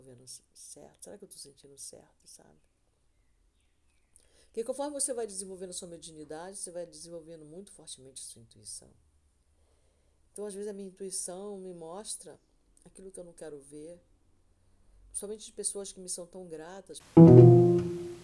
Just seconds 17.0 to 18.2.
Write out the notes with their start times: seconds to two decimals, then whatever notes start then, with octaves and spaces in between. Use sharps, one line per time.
17.17 E3
17.27 B2
17.37 F3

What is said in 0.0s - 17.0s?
vendo certo? Será que eu estou sentindo certo, sabe? Porque conforme você vai desenvolvendo sua mediunidade, você vai desenvolvendo muito fortemente a sua intuição. Então, às vezes, a minha intuição me mostra aquilo que eu não quero ver. Principalmente de pessoas que me são tão gratas,